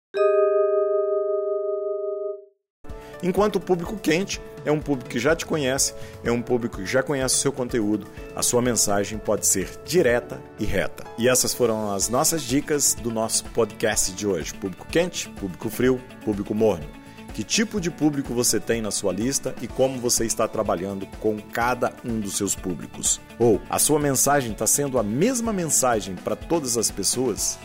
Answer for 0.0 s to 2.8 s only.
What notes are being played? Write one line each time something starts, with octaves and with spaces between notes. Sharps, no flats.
G4 G#4 D#5 D#6